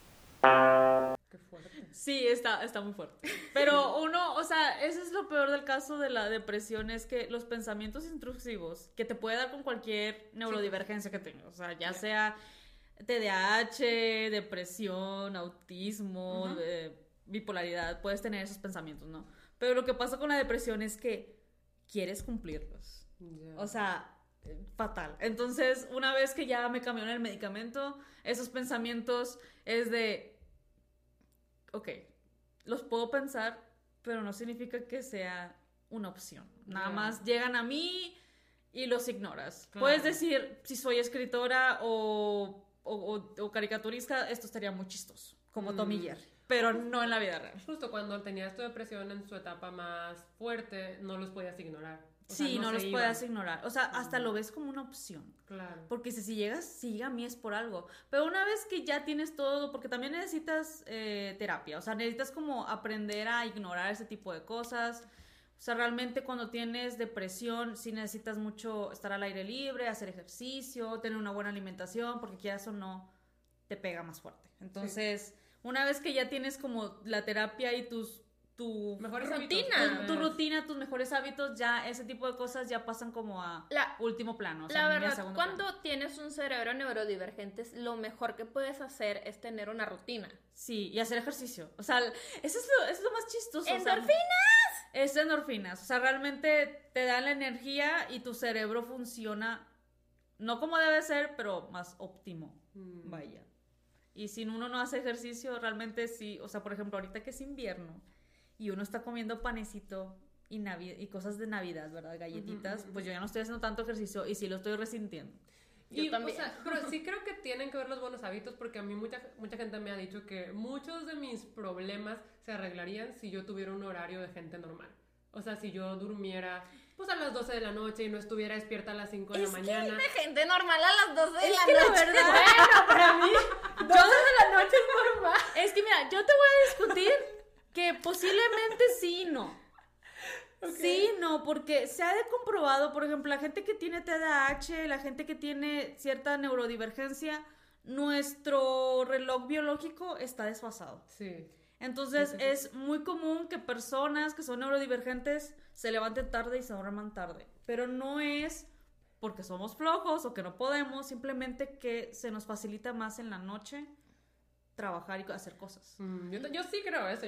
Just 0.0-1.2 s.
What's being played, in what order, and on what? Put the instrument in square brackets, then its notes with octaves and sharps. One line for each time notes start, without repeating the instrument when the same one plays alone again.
[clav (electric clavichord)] C3